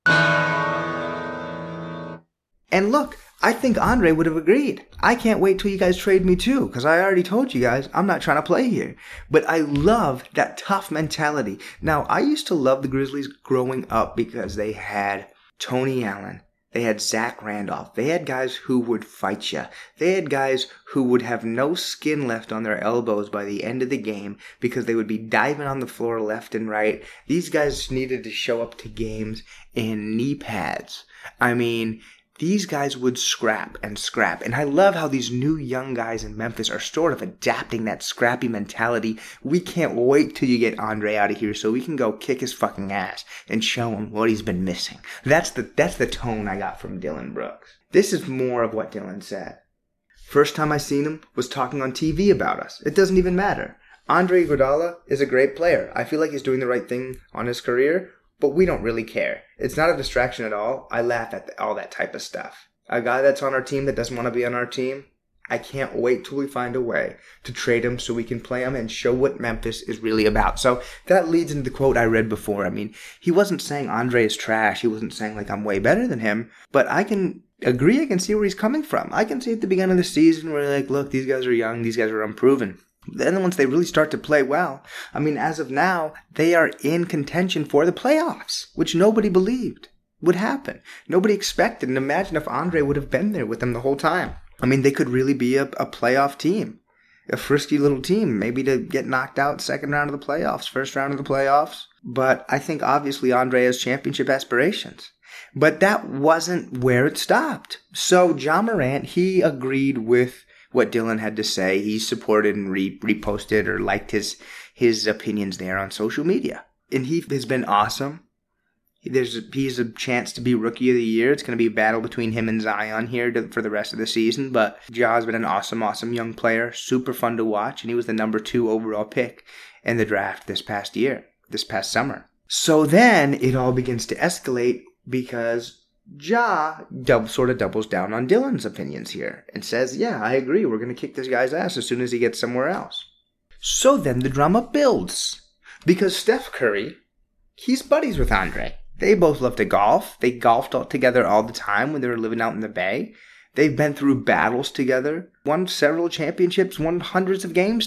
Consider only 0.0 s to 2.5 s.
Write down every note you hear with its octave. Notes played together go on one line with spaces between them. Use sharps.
E2 A2 D#3 F#6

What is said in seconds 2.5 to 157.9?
And look, I think Andre would have agreed. I can't wait till you guys trade me too, because I already told you guys I'm not trying to play here. But I love that tough mentality. Now, I used to love the Grizzlies growing up because they had Tony Allen, they had Zach Randolph. They had guys who would fight you. They had guys who would have no skin left on their elbows by the end of the game because they would be diving on the floor left and right. These guys needed to show up to games in knee pads. I mean, these guys would scrap and scrap. And I love how these new young guys in Memphis are sort of adapting that scrappy mentality. We can't wait till you get Andre out of here so we can go kick his fucking ass and show him what he's been missing. That's the, that's the tone I got from Dillon Brooks. This is more of what Dillon said. First time I seen him was talking on TV about us. It doesn't even matter. Andre Iguodala is a great player. I feel like he's doing the right thing on his career, but we don't really care. It's not a distraction at all. I laugh at the, all that type of stuff. A guy that's on our team that doesn't want to be on our team, I can't wait till we find a way to trade him so we can play him and show what Memphis is really about. So that leads into the quote I read before. I mean, he wasn't saying Andre is trash. He wasn't saying like I'm way better than him, but I can agree. I can see where he's coming from. I can see at the beginning of the season where like, look, these guys are young. These guys are unproven. Then once they really start to play well, I mean, as of now, they are in contention for the playoffs, which nobody believed would happen. Nobody expected. And imagine if Andre would have been there with them the whole time. I mean, they could really be a, a playoff team, a frisky little team, maybe to get knocked out second round of the playoffs, first round of the playoffs. But I think obviously Andre has championship aspirations. But that wasn't where it stopped. So Ja Morant, he agreed with what Dillon had to say. He supported and re- reposted or liked his his opinions there on social media, and he has been awesome. There's he's a chance to be rookie of the year. It's going to be a battle between him and Zion here to, for the rest of the season. But Ja's been an awesome, awesome young player, super fun to watch, and he was the number two overall pick in the draft this past year, this past summer. So then it all begins to escalate because Ja sort of doubles down on Dillon's opinions here and says, Yeah, I agree. We're going to kick this guy's ass as soon as he gets somewhere else. So then the drama builds because Steph Curry, he's buddies with Andre. They both love to golf. They golfed all together all the time when they were living out in the Bay. They've been through battles together, won several championships, won hundreds of games